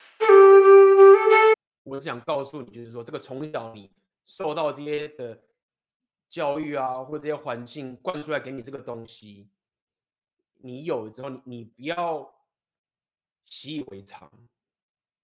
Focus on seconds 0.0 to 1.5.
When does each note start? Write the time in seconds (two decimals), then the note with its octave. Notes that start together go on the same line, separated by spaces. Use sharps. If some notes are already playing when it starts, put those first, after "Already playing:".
0.21 A4
0.29 G4
0.63 G4
0.97 G4
1.14 A4
1.30 A4